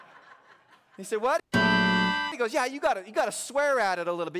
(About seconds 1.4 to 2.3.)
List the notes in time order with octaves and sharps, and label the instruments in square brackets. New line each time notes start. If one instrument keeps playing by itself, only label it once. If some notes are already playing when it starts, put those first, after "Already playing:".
[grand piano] A#1 A3 E5 [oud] F#3 [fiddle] D4 B5 [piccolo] G6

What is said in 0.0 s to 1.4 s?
He said, What?